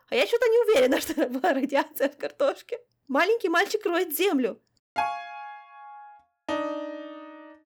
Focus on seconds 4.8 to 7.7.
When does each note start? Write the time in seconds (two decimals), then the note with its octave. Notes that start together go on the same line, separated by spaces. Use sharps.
4.96 F5 G#5 C#6
6.48 D4 D#4